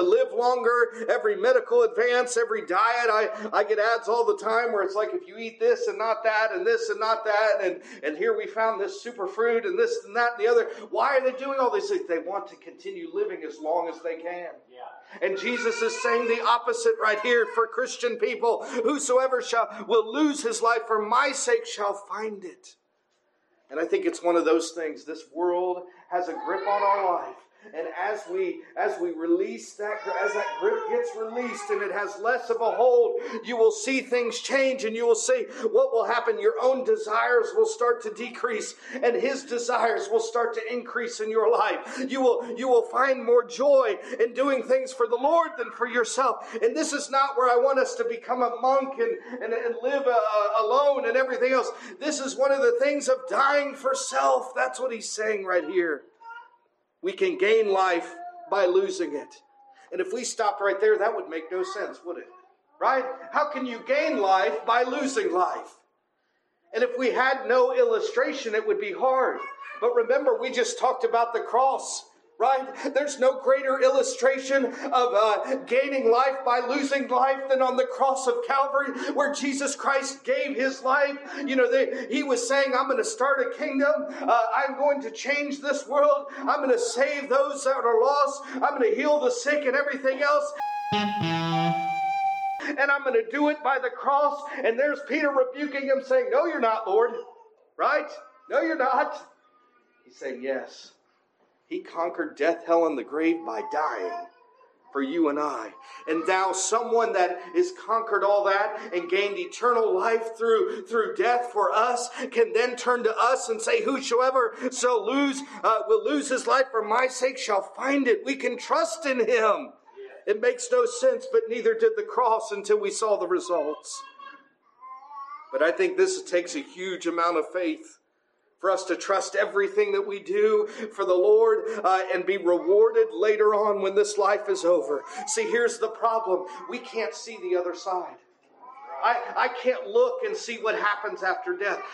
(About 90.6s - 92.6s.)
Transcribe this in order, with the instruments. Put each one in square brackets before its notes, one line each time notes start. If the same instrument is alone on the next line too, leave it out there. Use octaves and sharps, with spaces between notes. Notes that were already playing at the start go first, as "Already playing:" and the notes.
Already playing: [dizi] G#5
[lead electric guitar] G#3
E3
[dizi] G5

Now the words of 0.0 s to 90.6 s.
live longer, every medical advance, every diet. I, I get ads all the time where it's like if you eat this and not that, and this and not that, and and here we found this superfood and this and that and the other. Why are they doing all these things? They want to continue living as long as they can. Yeah. And Jesus is saying the opposite right here for Christian people. Whosoever shall will lose his life for my sake shall find it. And I think it's one of those things. This world has a grip on our life. And as we as we release that as that grip gets released and it has less of a hold, you will see things change and you will see what will happen. Your own desires will start to decrease and his desires will start to increase in your life. You will you will find more joy in doing things for the Lord than for yourself. And this is not where I want us to become a monk and, and, and live uh, alone and everything else. This is one of the things of dying for self. That's what he's saying right here. We can gain life by losing it. And if we stopped right there, that would make no sense, would it? Right? How can you gain life by losing life? And if we had no illustration, it would be hard. But remember, we just talked about the cross right? There's no greater illustration of uh, gaining life by losing life than on the cross of Calvary, where Jesus Christ gave his life. You know, they, he was saying, I'm going to start a kingdom. Uh, I'm going to change this world. I'm going to save those that are lost. I'm going to heal the sick and everything else.